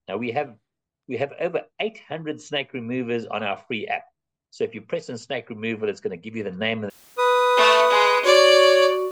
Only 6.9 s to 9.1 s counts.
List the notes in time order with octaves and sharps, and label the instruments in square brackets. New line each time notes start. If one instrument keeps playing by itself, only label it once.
[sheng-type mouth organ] B4 D#6
[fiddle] A3
G#3
[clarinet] F#4 [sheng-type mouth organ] C#5 [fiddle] D5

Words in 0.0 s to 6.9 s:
Now we have we have over 800 snake removers on our free app. So if you press on snake removal, it's going to give you the name and